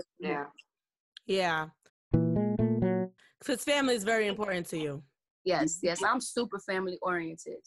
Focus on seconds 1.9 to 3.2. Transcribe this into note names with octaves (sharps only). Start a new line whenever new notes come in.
A#2 E3
G#3
A#2 A3
F#3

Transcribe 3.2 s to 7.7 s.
Because family is very important to you. Yes, yes, I'm super family oriented.